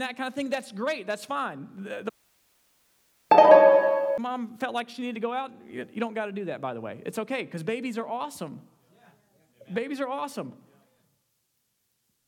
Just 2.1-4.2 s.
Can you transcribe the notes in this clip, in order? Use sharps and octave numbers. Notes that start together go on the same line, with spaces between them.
A5
D#5
B5
C#5